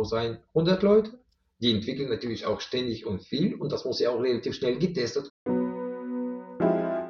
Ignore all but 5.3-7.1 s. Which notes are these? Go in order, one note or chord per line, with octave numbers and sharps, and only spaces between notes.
F#3 B3
F3 G#3 C4 E4 F#4 G4